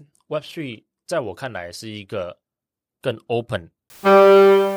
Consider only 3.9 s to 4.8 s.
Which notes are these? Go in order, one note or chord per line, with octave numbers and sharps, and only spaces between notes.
G3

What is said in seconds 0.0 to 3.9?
Web three 在我看来是一个 更 open、